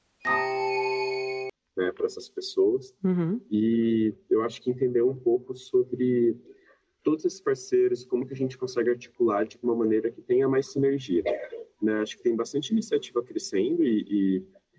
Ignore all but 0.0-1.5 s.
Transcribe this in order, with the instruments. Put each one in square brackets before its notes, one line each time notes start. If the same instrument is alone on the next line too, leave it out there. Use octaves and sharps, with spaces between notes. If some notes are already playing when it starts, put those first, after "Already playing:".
[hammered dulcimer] C3 [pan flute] A5 [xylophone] A#5 D#6 A#6 [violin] C#7 D#7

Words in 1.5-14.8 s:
né, para essas pessoas. Uhum. E eu acho que entender um pouco sobre todos esses parceiros, como que a gente consegue articular de uma maneira que tenha mais sinergia. Né? Acho que tem bastante iniciativa crescendo e, e,